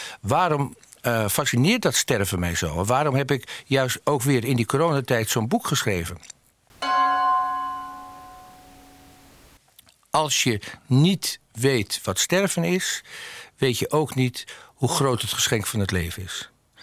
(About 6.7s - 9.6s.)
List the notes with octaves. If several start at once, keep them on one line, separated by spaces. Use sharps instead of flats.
C#4 F#5 C6